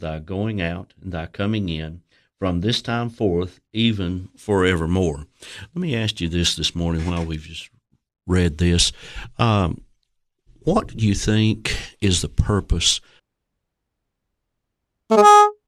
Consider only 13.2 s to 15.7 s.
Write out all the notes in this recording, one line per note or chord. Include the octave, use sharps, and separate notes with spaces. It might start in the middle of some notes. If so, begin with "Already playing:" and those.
A3
G#3
G#4